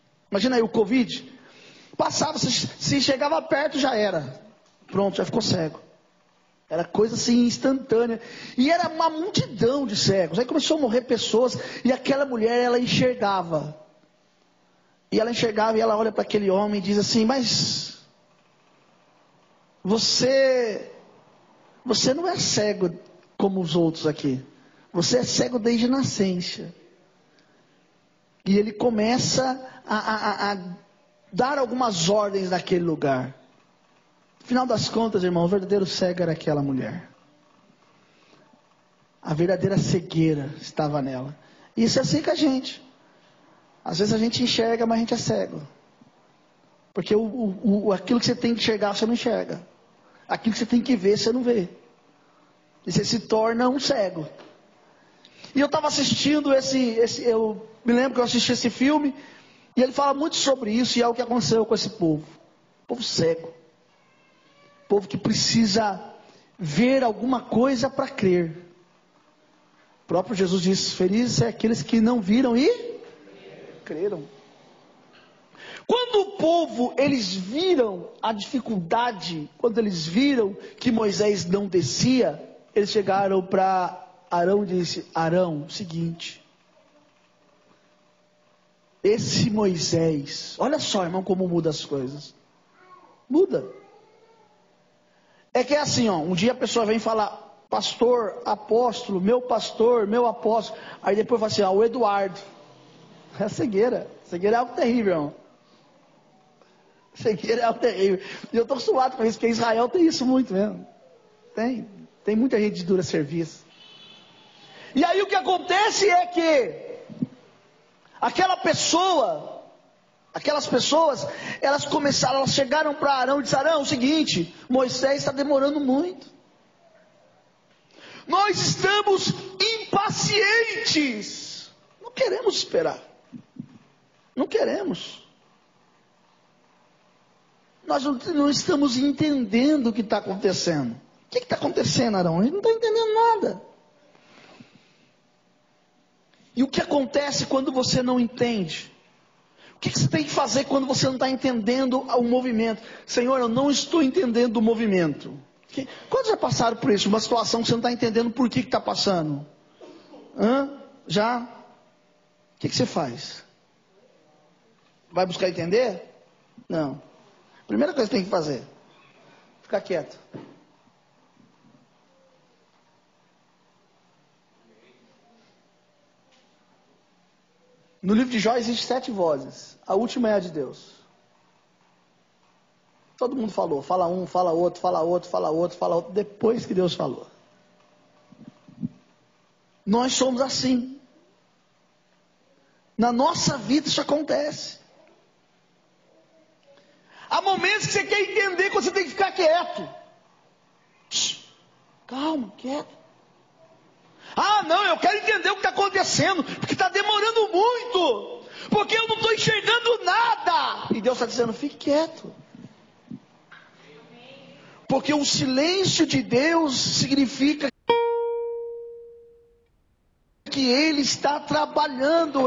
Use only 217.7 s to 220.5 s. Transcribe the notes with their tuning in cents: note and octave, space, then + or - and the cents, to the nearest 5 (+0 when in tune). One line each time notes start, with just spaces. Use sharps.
A#4 +10